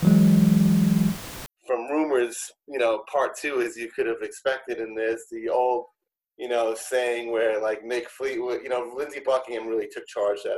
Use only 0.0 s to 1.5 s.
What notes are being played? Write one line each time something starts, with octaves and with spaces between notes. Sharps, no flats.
E3 F#3 G#3